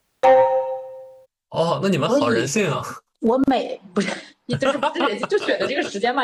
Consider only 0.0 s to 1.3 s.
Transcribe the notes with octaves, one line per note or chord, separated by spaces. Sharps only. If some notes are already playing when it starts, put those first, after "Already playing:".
C5 G5 A#5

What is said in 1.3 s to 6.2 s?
哦，那你们好人性啊！我每不是。你就是不是就选的这个时间嘛？